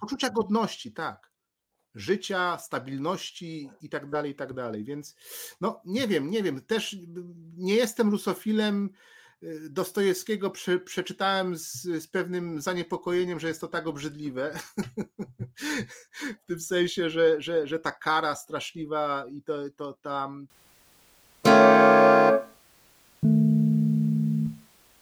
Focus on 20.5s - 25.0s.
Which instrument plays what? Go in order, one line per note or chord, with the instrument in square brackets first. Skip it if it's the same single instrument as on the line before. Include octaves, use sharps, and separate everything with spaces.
[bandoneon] D#3 F4 [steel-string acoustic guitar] A3 C#4 [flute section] C#5 D6 G6
[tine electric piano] D#3 A3